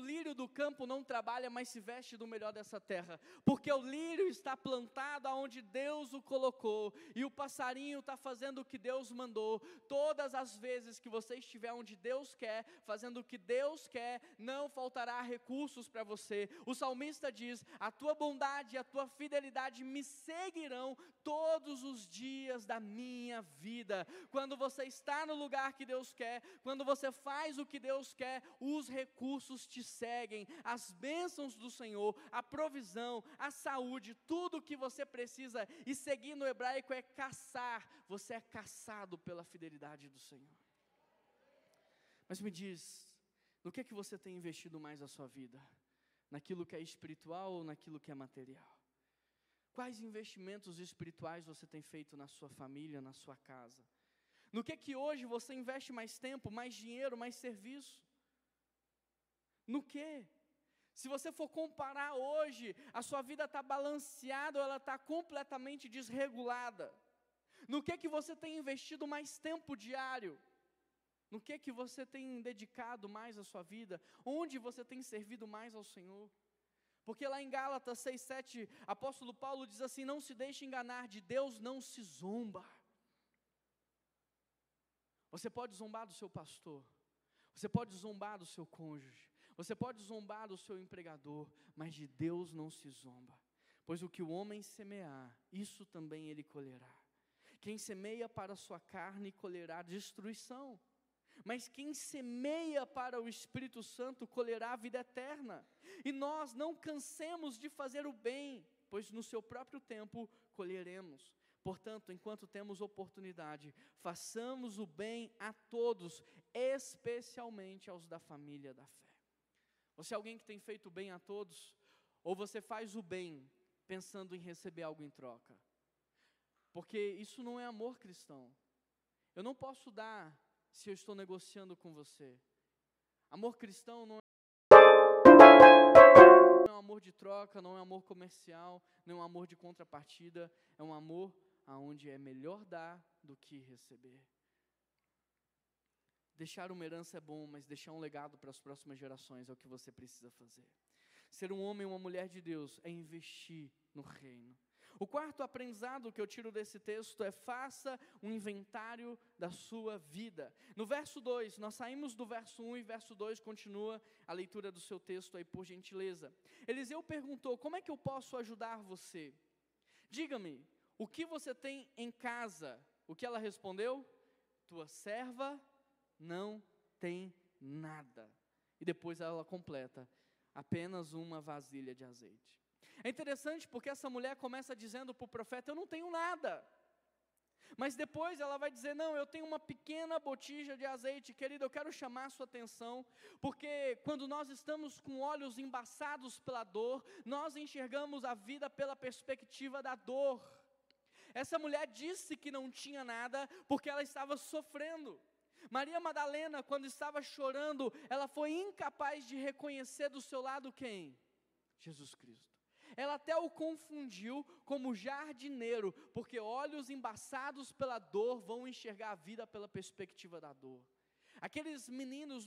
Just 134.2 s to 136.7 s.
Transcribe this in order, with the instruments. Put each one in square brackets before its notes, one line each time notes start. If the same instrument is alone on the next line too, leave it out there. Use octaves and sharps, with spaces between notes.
[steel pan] G#4 A4 C5 D5 D#5
D4 E4 F4 C5
A4 C5 C#5 E5 F5 G#5
C5 G#5
C5 C#5 E5
F4 F#4 C5 C#5 C#6